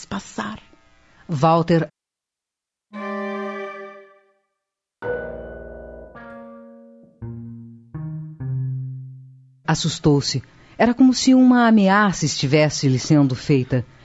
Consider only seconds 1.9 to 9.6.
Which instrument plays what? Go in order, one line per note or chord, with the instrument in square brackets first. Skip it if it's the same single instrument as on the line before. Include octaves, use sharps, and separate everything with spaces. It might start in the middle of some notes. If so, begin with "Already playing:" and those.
[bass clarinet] G#3 [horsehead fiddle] G4 D5
[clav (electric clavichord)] A#1 D#2 [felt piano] B4 F#6
[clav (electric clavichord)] A#3 C#5 F5
[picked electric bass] A#2
D#3
C3